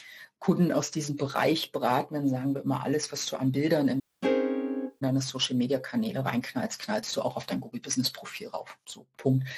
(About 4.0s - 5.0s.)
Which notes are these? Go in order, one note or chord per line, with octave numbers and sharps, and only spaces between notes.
C4 C#4 D#4 G#4 A#4 C5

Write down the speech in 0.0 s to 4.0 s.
Kunden aus diesem Bereich beraten, dann sagen wir immer, alles, was du an Bildern in